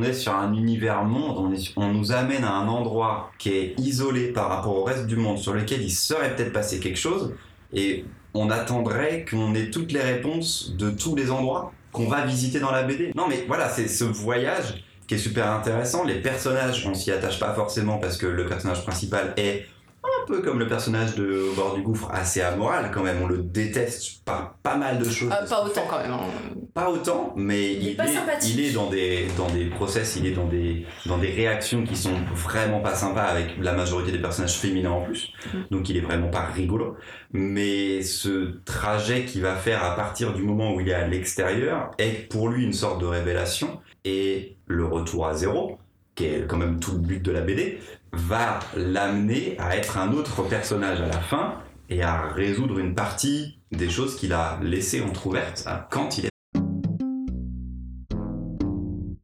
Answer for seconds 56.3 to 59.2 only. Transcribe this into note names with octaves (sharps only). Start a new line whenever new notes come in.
F#2 E3 G3 C#4
G#2 E3 F#3
C4
B1
E1 E2 G#2
D#1 F2 G#2 D4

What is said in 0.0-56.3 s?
est sur un univers monde, on, est on nous amène à un endroit qui est isolé par rapport au reste du monde, sur lequel il serait peut-être passé quelque chose, et on attendrait qu'on ait toutes les réponses de tous les endroits qu'on va visiter dans la BD. Non mais voilà, c'est ce voyage qui est super intéressant. Les personnages, on s'y attache pas forcément parce que le personnage principal est un peu comme le personnage de Au bord du gouffre, assez amoral quand même. On le déteste par pas mal de choses. Ah, pas autant fait. quand même. hein. Pas autant, mais Il est il, pas est, sympathique. il est dans des, dans des process, il est dans des, dans des réactions qui sont vraiment pas sympas avec la majorité des personnages féminins en plus. Donc il est vraiment pas rigolo. Mais ce trajet qu'il va faire à partir du moment où il est à l'extérieur est pour lui une sorte de révélation. Et le retour à zéro, qui est quand même tout le but de la BD, va l'amener à être un autre personnage à la fin et à résoudre une partie des choses qu'il a laissées entrouvertes hein, quand il est